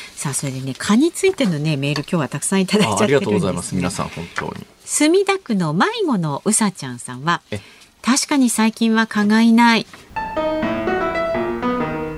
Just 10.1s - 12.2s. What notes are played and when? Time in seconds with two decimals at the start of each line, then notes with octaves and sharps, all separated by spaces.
10.16 A5
10.37 D#4
10.62 A2
10.87 F#4
11.01 E4
11.15 E5
11.34 A#2
11.62 B3
11.80 D#3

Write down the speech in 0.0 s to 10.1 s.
さあそれでね蚊についてのねメール今日はたくさんいただいちゃってるんです、ね、ありがとうございます皆さん本当に。墨田区の迷子のうさちゃんさんは確かに最近は蚊がいない